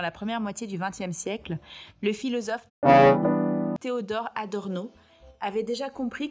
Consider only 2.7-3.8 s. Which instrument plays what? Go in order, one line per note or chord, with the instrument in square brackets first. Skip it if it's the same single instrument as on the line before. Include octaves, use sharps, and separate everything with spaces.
[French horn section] C#3 [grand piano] E3 G3 B3 D4
[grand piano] E3 G3 B3 D4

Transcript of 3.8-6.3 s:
Théodore Adorno avait déjà compris